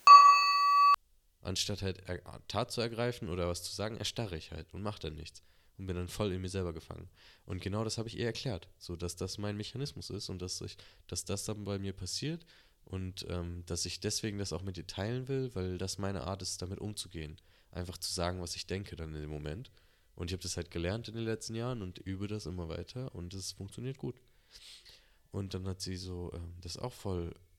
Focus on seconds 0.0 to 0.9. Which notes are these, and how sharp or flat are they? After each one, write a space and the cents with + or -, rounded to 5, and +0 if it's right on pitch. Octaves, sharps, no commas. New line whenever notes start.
D6 -45